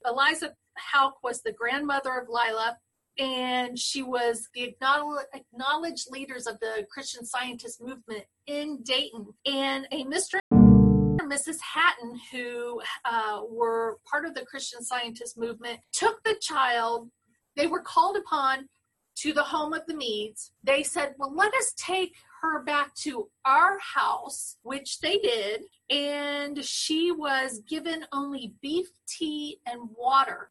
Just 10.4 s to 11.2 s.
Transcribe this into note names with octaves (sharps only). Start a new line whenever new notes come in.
C#2 B2 D3 G3 A#3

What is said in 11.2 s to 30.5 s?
and Mrs. Hatton, who uh, were part of the Christian Scientist movement, took the child. They were called upon to the home of the Meads. They said, Well, let us take her back to our house, which they did, and she was given only beef tea and water.